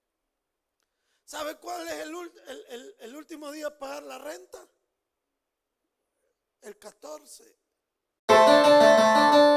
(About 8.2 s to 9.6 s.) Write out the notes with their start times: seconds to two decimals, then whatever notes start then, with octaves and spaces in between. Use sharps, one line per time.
8.29 A3 A4 C5
8.47 D4
8.64 D4
8.81 A3
8.98 A3
9.15 D4
9.32 D4